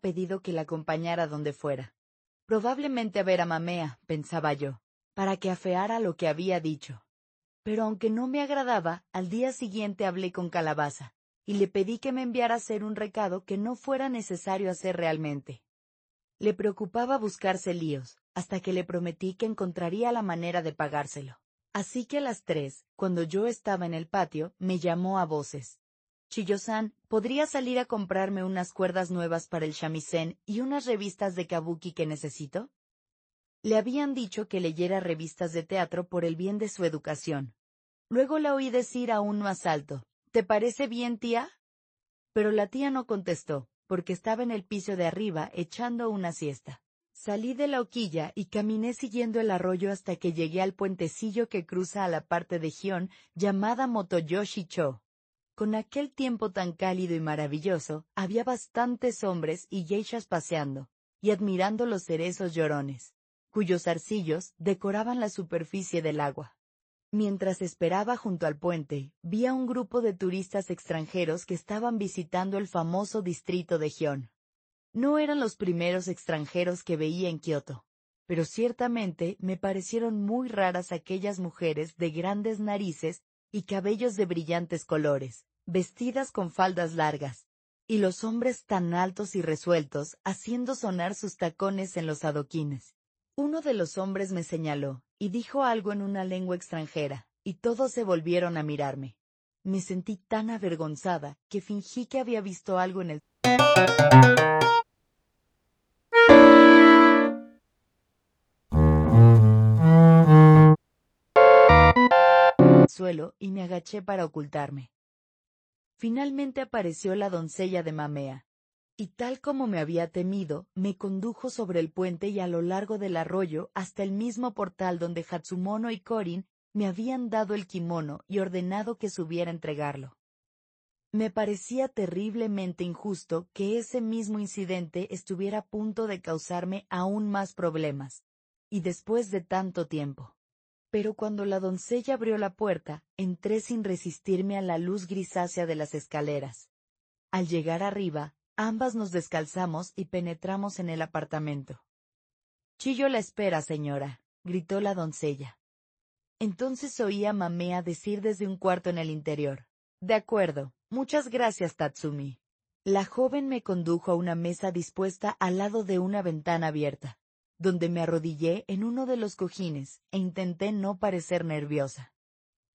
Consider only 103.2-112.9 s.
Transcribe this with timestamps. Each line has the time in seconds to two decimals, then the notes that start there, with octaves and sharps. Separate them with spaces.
103.44 B3
103.59 D4
103.76 F#3
103.87 A#4
103.99 D3
104.11 C3
104.23 B3
104.37 D#3
104.61 A#4
106.14 A#4
106.29 A#3 D4 E4 C#5
108.73 D#2
109.10 A#2
109.40 A2
109.81 E3
110.27 D#3
111.36 A4 C5 C#5 F5
111.69 D#2 B4 F5 A#5 D6
111.96 B3 B5
112.11 C5 F5 G5 A5
112.59 C#3 F3 C4 D4 F#4